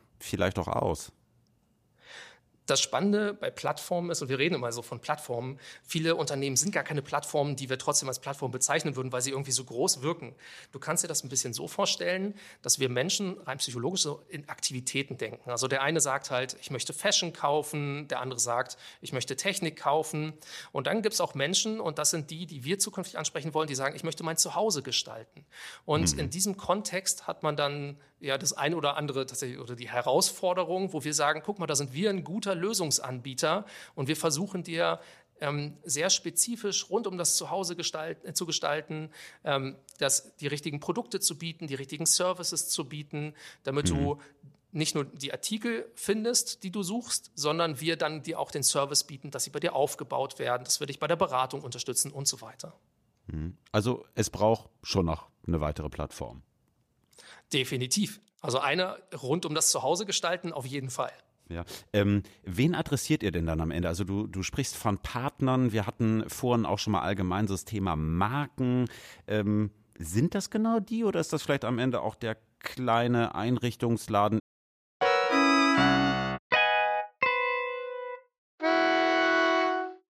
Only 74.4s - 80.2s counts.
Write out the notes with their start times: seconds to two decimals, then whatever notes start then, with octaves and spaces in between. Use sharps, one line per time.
75.01 A#4 B4 C#5 F#5 E6
75.31 C#4 E4 D#6
75.77 C2 F#5
76.52 B4 D#5 F#5 G#5
77.23 B4 C5
78.63 E4 F#4 F#5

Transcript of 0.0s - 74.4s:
vielleicht auch aus? Das Spannende bei Plattformen ist, und wir reden immer so von Plattformen, viele Unternehmen sind gar keine Plattformen, die wir trotzdem als Plattform bezeichnen würden, weil sie irgendwie so groß wirken. Du kannst dir das ein bisschen so vorstellen, dass wir Menschen rein psychologisch so in Aktivitäten denken. Also der eine sagt halt, ich möchte Fashion kaufen, der andere sagt, ich möchte Technik kaufen. Und dann gibt es auch Menschen, und das sind die, die wir zukünftig ansprechen wollen, die sagen, ich möchte mein Zuhause gestalten. Und mhm. in diesem Kontext hat man dann ja das eine oder andere tatsächlich oder die Herausforderung, wo wir sagen, guck mal, da sind wir ein guter Lösungsanbieter und wir versuchen dir ähm, sehr spezifisch rund um das Zuhause gestalten, äh, zu gestalten, ähm, das, die richtigen Produkte zu bieten, die richtigen Services zu bieten, damit mhm. du nicht nur die Artikel findest, die du suchst, sondern wir dann dir auch den Service bieten, dass sie bei dir aufgebaut werden, dass wir dich bei der Beratung unterstützen und so weiter. Mhm. Also es braucht schon noch eine weitere Plattform. Definitiv. Also eine rund um das Zuhause gestalten auf jeden Fall. Ja. Ähm, wen adressiert ihr denn dann am Ende? Also du, du sprichst von Partnern. Wir hatten vorhin auch schon mal allgemein so das Thema Marken. Ähm, sind das genau die oder ist das vielleicht am Ende auch der kleine Einrichtungsladen